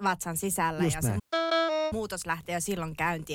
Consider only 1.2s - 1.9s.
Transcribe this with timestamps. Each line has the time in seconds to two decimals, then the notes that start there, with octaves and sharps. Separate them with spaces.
1.33 E4
1.51 E4
1.69 D#4